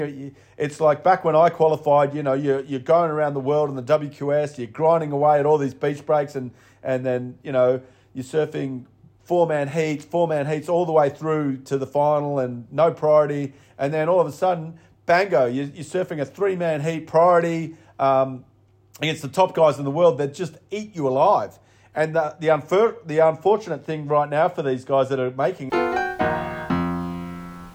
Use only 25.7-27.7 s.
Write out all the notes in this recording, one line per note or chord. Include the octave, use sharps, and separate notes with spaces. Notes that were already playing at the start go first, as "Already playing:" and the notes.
B3 F4 A4
F#4 G5
A#1 D#2 D#4 D#5 F#5
F2